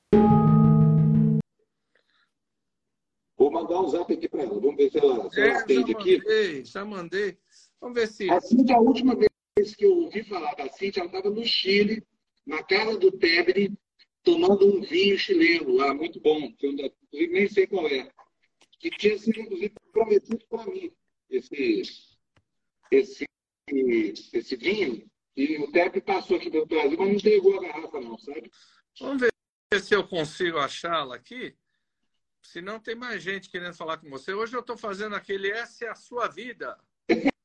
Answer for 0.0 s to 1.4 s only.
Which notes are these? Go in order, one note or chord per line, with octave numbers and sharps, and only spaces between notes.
A3 G#4
D#3
A3
D#3
D#3
A3
A3